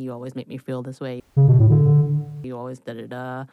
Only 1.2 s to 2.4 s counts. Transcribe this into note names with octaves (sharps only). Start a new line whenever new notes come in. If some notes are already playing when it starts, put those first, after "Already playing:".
C#3
B2
A2
D3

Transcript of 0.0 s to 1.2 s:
You always make me feel this way.